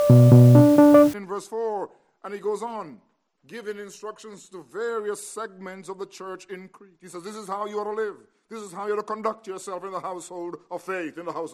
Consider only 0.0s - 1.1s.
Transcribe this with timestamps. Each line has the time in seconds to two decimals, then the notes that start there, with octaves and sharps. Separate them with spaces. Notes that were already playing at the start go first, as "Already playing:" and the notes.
Already playing: D5
0.10 B2
0.32 B2
0.55 D4
0.78 D4
0.94 D5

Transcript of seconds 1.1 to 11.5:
in verse 4. And he goes on, giving instructions to various segments of the church in Crete. He says, This is how you are to live. This is how you are to conduct yourself in the household of faith, in the house